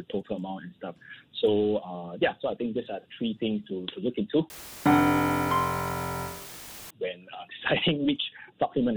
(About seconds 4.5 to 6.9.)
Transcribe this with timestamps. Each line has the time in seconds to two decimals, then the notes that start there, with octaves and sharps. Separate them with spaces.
4.86 F1 D4 F#5
5.51 C6